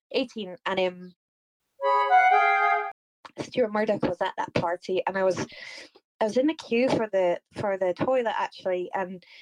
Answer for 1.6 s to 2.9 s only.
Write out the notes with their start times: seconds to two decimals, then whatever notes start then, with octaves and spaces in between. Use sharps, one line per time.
1.81 G#4 C#5 B5
2.10 F5 F#5
2.30 G#4 F5 G5